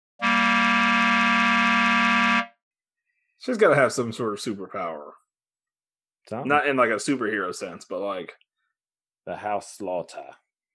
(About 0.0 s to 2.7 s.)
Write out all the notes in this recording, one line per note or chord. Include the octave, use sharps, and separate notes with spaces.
G3 A#3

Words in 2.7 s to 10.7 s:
She's got to have some sort of superpower. Something. Not in like a superhero sense, but like the house slaughter.